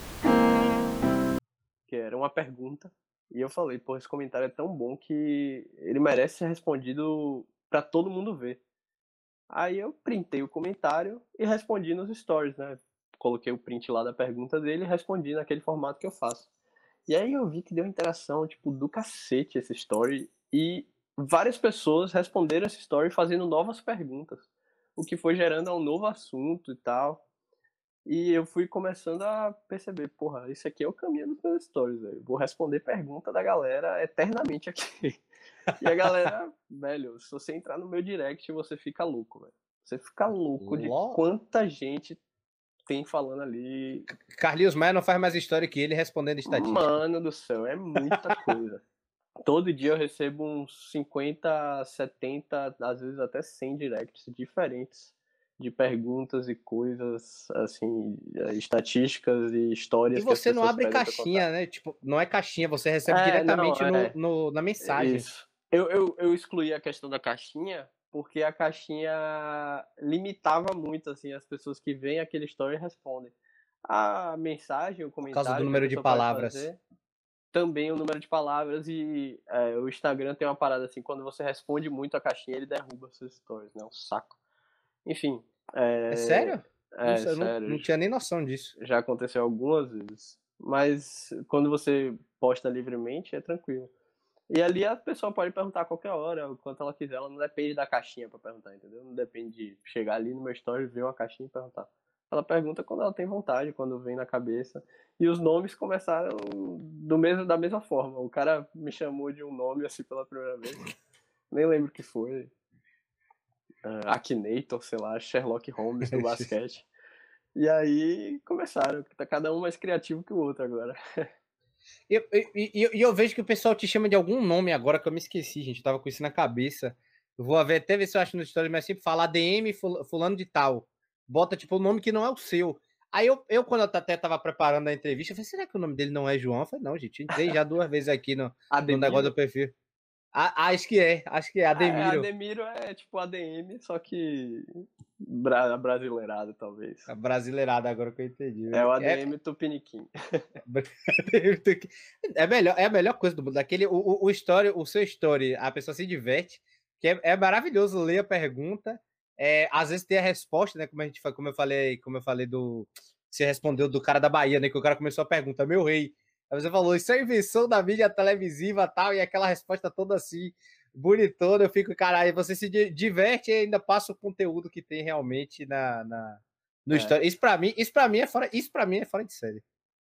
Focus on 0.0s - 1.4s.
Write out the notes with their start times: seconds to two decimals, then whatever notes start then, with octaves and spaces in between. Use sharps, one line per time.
0.24 E3 G#3 A#3 C4
1.02 C3 G3 C4 E4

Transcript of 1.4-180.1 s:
que era uma pergunta. E eu falei, pô, esse comentário é tão bom que ele merece ser respondido para todo mundo ver. Aí eu printei o comentário e respondi nos stories, né? Coloquei o print lá da pergunta dele e respondi naquele formato que eu faço. E aí eu vi que deu interação, tipo, do cacete esse story. E várias pessoas responderam essa story fazendo novas perguntas, o que foi gerando um novo assunto e tal. E eu fui começando a perceber, porra, isso aqui é o caminho dos meus stories, velho. Vou responder pergunta da galera eternamente aqui. E a galera, velho, se você entrar no meu direct, você fica louco, velho. Você fica louco de quanta gente tem falando ali. Carlinhos Maia não faz mais história que ele respondendo estatística. Mano do céu, é muita coisa todo dia eu recebo uns 50, 70, às vezes até 100 directs diferentes de perguntas e coisas, assim, estatísticas e histórias. E você não abre caixinha, né? Tipo, não é caixinha, você recebe é, diretamente não, é. no, no, na mensagem. Isso. Eu, eu, eu excluí a questão da caixinha porque a caixinha limitava muito, assim, as pessoas que veem aquele story respondem. A mensagem, o comentário... Por causa do número de palavras. Fazer, também o número de palavras e é, o Instagram tem uma parada assim, quando você responde muito a caixinha, ele derruba seus stories, né? Um saco. Enfim. É, é sério? É, Nossa, eu sério. Não, não, tinha nem noção disso. Já aconteceu algumas vezes. Mas quando você posta livremente, é tranquilo. E ali a pessoa pode perguntar a qualquer hora, o quanto ela quiser, ela não depende da caixinha para perguntar, entendeu? Não depende de chegar ali no meu story, ver uma caixinha e perguntar. Ela pergunta quando ela tem vontade, quando vem na cabeça. E os nomes começaram do mesmo, da mesma forma. O cara me chamou de um nome assim pela primeira vez. Nem lembro o que foi. Uh, Akinator, sei lá, Sherlock Holmes do basquete. E aí começaram. Tá cada um mais criativo que o outro agora. E eu, eu, eu, vejo que o pessoal te chama de algum nome agora que eu me esqueci, gente. Eu tava com isso na cabeça. Eu vou ver, até ver se eu acho no história, mas sempre falar DM fulano de tal. Bota tipo o nome que não é o seu. Aí eu, eu quando eu até tava preparando a entrevista, eu falei, será que o nome dele não é João? Eu falei, não, gente, entrei já duas vezes aqui no, no negócio do perfil. Ah, acho que é, acho que é Ademiro. É, Ademiro é tipo ADM, só que bra brasileirado, talvez. A brasileirada, agora que eu entendi. É o ADM é... Tupiniquim. é, melhor, é a melhor coisa do mundo. Daquele, o, o, o, story, o seu story, a pessoa se diverte, que é, é maravilhoso ler a pergunta. É, às vezes tem a resposta, né? Como a gente como eu falei, como eu falei do. Você respondeu do cara da Bahia, né? Que o cara começou a pergunta, meu rei Aí você falou, isso é invenção da mídia televisiva tal, e aquela resposta toda assim, bonitona, eu fico, caralho, você se diverte e ainda passa o conteúdo que tem realmente na, na no é. história. Isso para mim, isso para mim é fora, isso para mim é fora de série.